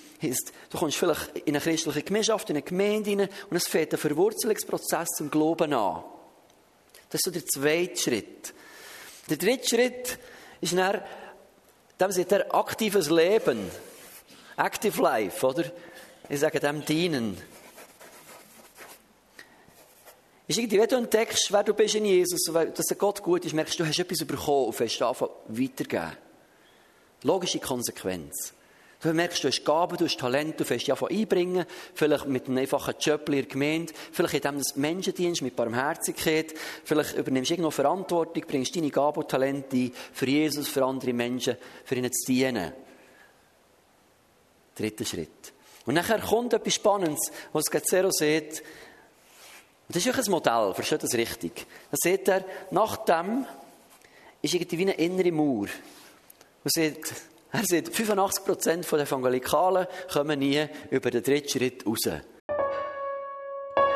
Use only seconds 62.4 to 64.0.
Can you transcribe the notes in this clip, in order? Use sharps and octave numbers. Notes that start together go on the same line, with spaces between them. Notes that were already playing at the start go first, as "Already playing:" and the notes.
D5
C#5
C#5